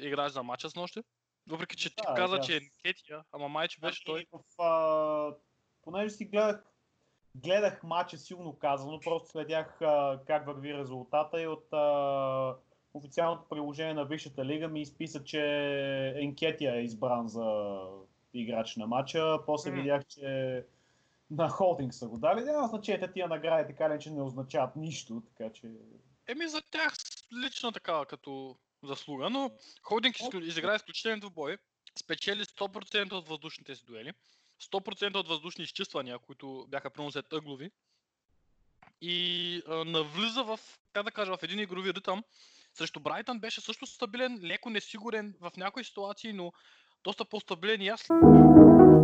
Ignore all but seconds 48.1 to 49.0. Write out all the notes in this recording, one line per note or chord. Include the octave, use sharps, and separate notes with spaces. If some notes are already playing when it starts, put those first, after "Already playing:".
Already playing: E4
D#2 D#3 G#3 B3
D#2 D#3 G#3 B3 D#4
E4
F#4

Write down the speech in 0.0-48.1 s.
играч за матча с нощи. Въпреки, че ти Да, каза, да. че е Кетия, ама май, че беше той. Значи, В, а, понеже си гледах, гледах матча силно казано, просто следях а, как върви резултата и от а, официалното приложение на Висшата лига ми изписа, че Енкетия е избран за играч на матча. После М. видях, че на холдинг са го дали. Няма значение, те тия награди така ли, че не означават нищо, така че... Еми за тях лично такава като заслуга, но Холдинг изигра изключителен двубой, спечели 100% от въздушните си дуели, 100% от въздушни изчиствания, които бяха примерно след ъглови и а, навлиза в, как да кажа, в един игрови ритъм. Срещу Брайтън беше също стабилен, леко несигурен в някои ситуации, но доста по-стабилен и аз